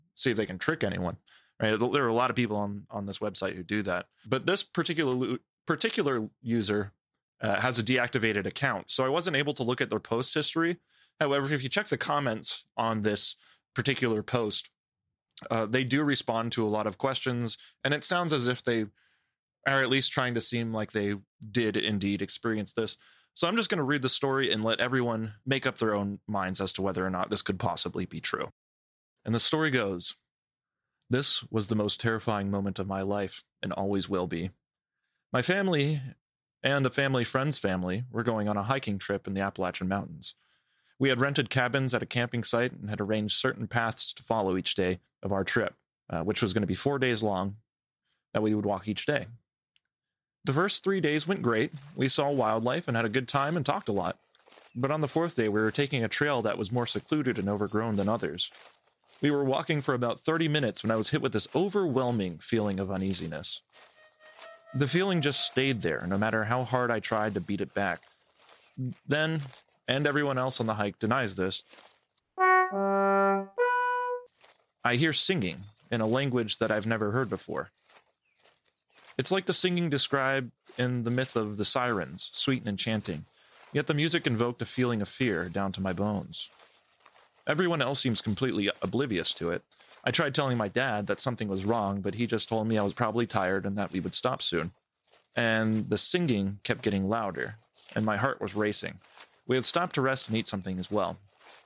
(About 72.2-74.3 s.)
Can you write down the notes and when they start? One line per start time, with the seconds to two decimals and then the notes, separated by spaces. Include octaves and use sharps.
72.39 F#4
72.73 G3
73.59 B4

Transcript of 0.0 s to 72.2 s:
see if they can trick anyone. Right? There are a lot of people on on this website who do that, but this particular particular user uh, has a deactivated account, so I wasn't able to look at their post history. However, if you check the comments on this particular post, uh, they do respond to a lot of questions, and it sounds as if they are at least trying to seem like they did indeed experience this. So I'm just going to read the story and let everyone make up their own minds as to whether or not this could possibly be true. And the story goes This was the most terrifying moment of my life and always will be. My family and a family friend's family were going on a hiking trip in the Appalachian Mountains. We had rented cabins at a camping site and had arranged certain paths to follow each day of our trip, uh, which was going to be four days long, that we would walk each day. The first three days went great. We saw wildlife and had a good time and talked a lot. But on the fourth day, we were taking a trail that was more secluded and overgrown than others. We were walking for about 30 minutes when I was hit with this overwhelming feeling of uneasiness. The feeling just stayed there, no matter how hard I tried to beat it back. Then, and everyone else on the hike denies this,